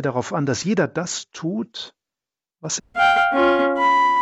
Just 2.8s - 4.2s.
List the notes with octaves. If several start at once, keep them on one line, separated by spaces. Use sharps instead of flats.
F5 G5
C#4 F4
B5